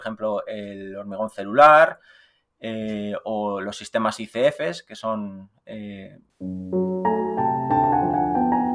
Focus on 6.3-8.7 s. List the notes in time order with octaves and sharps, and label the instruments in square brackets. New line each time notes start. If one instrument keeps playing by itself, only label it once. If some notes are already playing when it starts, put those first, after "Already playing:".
[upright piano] F#2
F#3
A3 G#5 A#5
C3 G5 A5
D2 G5 A5
A5
F#5 G#5
F3
F#5 G#5
B3 G5 A5
G#5 A#5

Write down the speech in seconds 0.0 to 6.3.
ejemplo el hormigón celular eh, o los sistemas ICFs, que son eh,